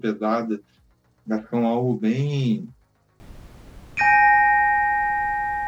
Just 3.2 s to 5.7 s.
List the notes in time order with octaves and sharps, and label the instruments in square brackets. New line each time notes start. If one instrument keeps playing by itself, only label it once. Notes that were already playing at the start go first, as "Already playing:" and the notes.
[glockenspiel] G#5 G6 A#6 D7 D#7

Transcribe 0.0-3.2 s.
pesada, vai ficar um álbum bem,